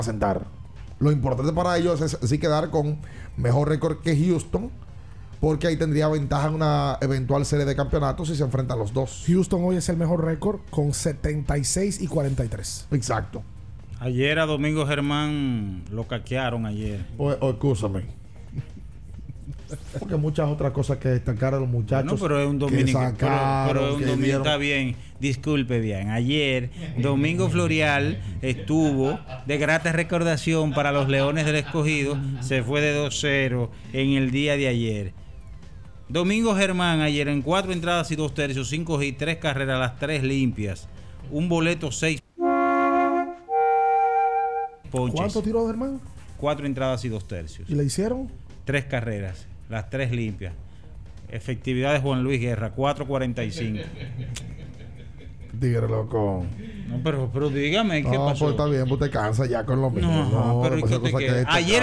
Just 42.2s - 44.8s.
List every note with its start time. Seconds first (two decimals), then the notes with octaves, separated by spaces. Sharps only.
42.38 C#4 F4
43.48 A#4 G5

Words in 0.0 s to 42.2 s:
a sentar. Lo importante para ellos es sí quedar con mejor récord que Houston, porque ahí tendría ventaja en una eventual serie de campeonatos si se enfrentan los dos. Houston hoy es el mejor récord con 76 y 43. Exacto. Ayer a Domingo Germán lo caquearon ayer. O, o excúsame. Porque muchas otras cosas que destacar a los muchachos. No, pero es un que dominico. Pero, pero es un domingo. Está bien. Disculpe bien. Ayer, Domingo Florial estuvo de grata recordación para los Leones del Escogido. Se fue de 2-0 en el día de ayer. Domingo Germán ayer en cuatro entradas y dos tercios, cinco y tres carreras, las tres limpias. Un boleto, seis